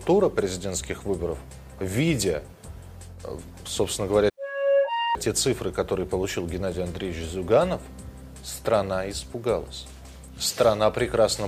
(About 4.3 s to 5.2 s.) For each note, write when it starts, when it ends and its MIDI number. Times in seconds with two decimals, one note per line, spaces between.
4.39 4.86 73
4.87 5.12 82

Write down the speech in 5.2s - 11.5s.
те цифры, которые получил Геннадий Андреевич Зюганов, страна испугалась. Страна прекрасно